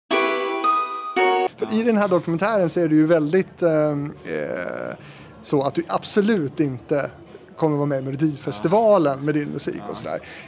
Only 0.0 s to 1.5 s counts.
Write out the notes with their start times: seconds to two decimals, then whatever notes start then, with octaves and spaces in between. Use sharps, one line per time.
0.11 E4 G4 B4 C#6
0.64 D#6
1.16 F#4 A#4 C#5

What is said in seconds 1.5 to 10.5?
För i den här dokumentären så är det ju väldigt ehm, eh, så att du absolut inte kommer vara med i Melodifestivalen med din musik och sådär.